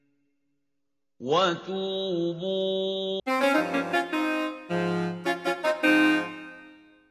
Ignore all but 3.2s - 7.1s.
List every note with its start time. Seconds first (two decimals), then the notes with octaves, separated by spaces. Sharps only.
3.27 C4
3.41 C#4
3.54 G2 F3 C4 D#4
3.73 A#3 C#4
3.94 C#4 F4
4.12 C4 D#4
4.70 G#2 F3
5.26 C#4 F4
5.46 C#4 F4
5.64 C4 D#4
5.83 G#2 F3 C4 D#4